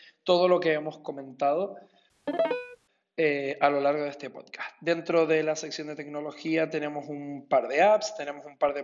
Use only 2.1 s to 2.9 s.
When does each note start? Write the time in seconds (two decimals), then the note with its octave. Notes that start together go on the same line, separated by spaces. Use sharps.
2.27 D4
2.33 F4
2.39 E5
2.45 D#4
2.51 B4